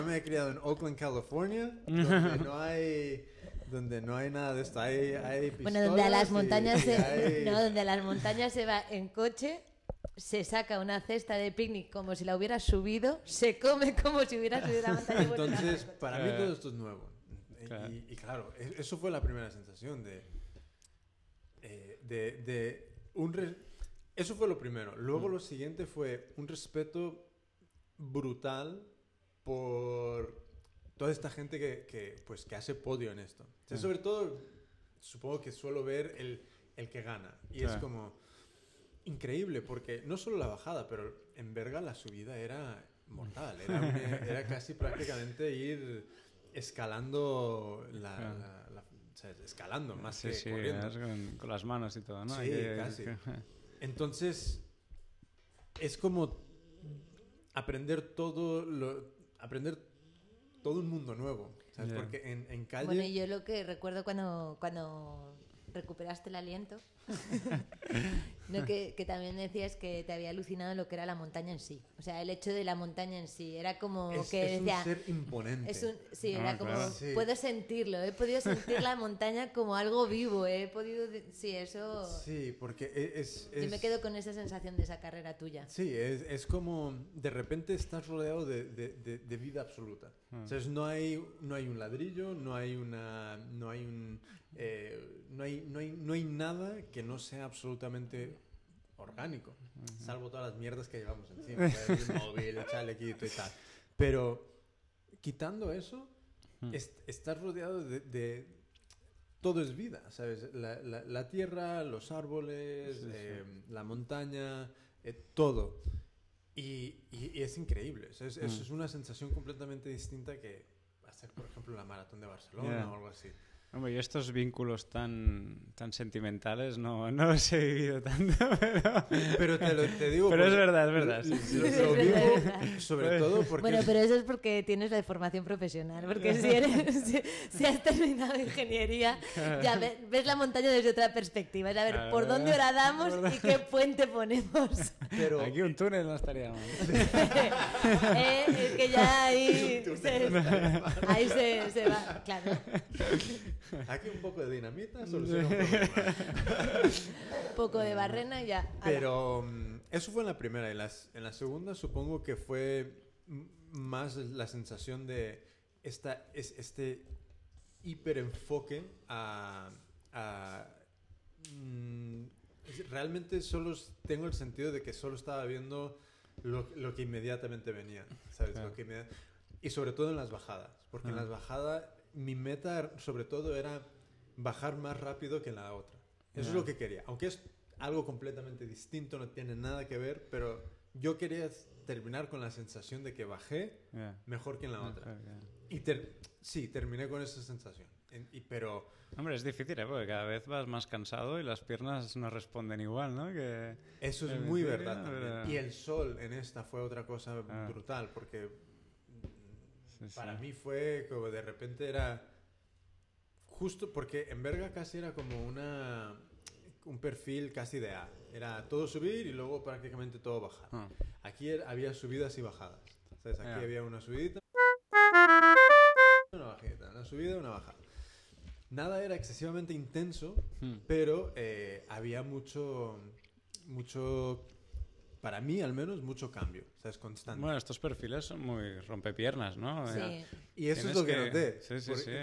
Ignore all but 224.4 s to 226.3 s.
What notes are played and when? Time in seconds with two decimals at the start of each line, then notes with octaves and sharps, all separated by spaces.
224.57 B4
224.94 G#4
225.13 F4
225.27 E4
225.41 E4
225.55 C5
225.69 D5
225.97 C5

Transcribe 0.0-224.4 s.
me he criado en Oakland, California, donde no hay, donde no hay nada de esto. Hay, hay Bueno, donde a las y- montañas y se, hay- no, donde a las montañas se va en coche, se saca una cesta de picnic como si la hubieras subido, se come como si hubieras subido la montaña. Entonces, para mí todo esto es nuevo. Y- Claro. Y, y claro, e- eso fue la primera sensación de... eh, de, de un re- eso fue lo primero. Luego lo siguiente fue un respeto brutal por toda esta gente que, que, pues, que hace podio en esto. O sea, sobre todo, supongo que suelo ver el, el que gana. Y es como increíble, porque no solo la bajada, pero en Berga la subida era mortal. Era, una- era casi prácticamente ir escalando la... Claro. la- la- o sea, escalando más Sí, que sí, corriendo. con, con las manos y todo, ¿no? Sí, Hay que- casi. Entonces, es como aprender todo lo... Aprender todo un mundo nuevo. ¿sabes? Porque en, en calle... Bueno, y yo lo que recuerdo cuando, cuando recuperaste el aliento, no, que, que también decías que te había alucinado lo que era la montaña en sí. O sea, el hecho de la montaña en sí. Era como es, que es decía... un ser imponente. Es un, sí, Ah, era como, claro. Sí. puedo sentirlo, he podido sentir la montaña como algo vivo, he podido, sí, eso, Sí, porque e- es... yo me es- quedo con esa sensación de esa carrera tuya. Sí, es, es como de repente estás rodeado de, de- de- de vida absoluta. O sea, es- no hay, no hay un ladrillo, no hay una, no hay un, eh, no hay, no hay, no hay nada que no sea absolutamente orgánico, salvo todas las mierdas que llevamos encima, el móvil, el chalequito y tal. Pero quitando eso, est- estás rodeado de, de todo es vida, ¿sabes? La, la- la tierra, los árboles, eh, la montaña, eh, todo. Y, y- y es increíble. Es, es- Mm. es una sensación completamente distinta que hacer, por ejemplo, la maratón de Barcelona o algo así. Hombre, yo estos vínculos tan, tan sentimentales no, no los he vivido tanto, pero... Pero te, lo, te digo... Pero es verdad, es verdad, sí, sí. Lo, Es verdad. sobre todo porque... Bueno, pero eso es porque tienes la formación profesional, porque si, eres, si, si has terminado ingeniería, ya ve- ves la montaña desde otra perspectiva, es a ver Claro, por dónde horadamos y qué puente ponemos. pero- Aquí un túnel no estaría mal. Eh, es que ya ahí se, ahí se, se va, claro. Aquí un poco de dinamita soluciona un problema. Un poco de barrena y ya. Pero mm, eso fue en la primera. En, las, en la segunda supongo que fue más la sensación de esta, es, este hiperenfoque a... a mm, realmente solo tengo el sentido de que solo estaba viendo lo, lo que inmediatamente venía. ¿Sabes? Claro. Lo que inmedi- y sobre todo en las bajadas. Porque en Ah. las bajadas mi meta sobre todo era bajar más rápido que la otra. Eso es Ya. lo que quería. Aunque es algo completamente distinto, no tiene nada que ver, pero yo quería terminar con la sensación de que bajé Ya. mejor que en la otra. Y ter- sí, terminé con esa sensación. En- y, pero Hombre, es difícil, ¿eh? Porque cada vez vas más cansado y las piernas no responden igual, ¿no? Que... eso es muy verdad también. pero- Y el sol en esta fue otra cosa Ah. brutal, porque Sí, sí. para mí fue como de repente era justo porque en Berga casi era como una un perfil casi de A. Era todo subir y luego prácticamente todo bajar. Ah. Aquí era- había subidas y bajadas. ¿Sabes? Aquí había una subidita,